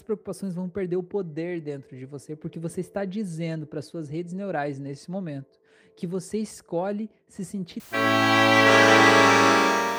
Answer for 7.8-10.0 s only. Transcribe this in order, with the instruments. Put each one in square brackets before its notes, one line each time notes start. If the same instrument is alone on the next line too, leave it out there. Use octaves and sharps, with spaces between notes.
[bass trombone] A2 [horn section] C#4 E4 [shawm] G4
[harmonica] G3 G#3 A#3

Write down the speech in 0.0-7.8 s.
preocupações vão perder o poder dentro de você, porque você está dizendo para suas redes neurais nesse momento que você escolhe se sentir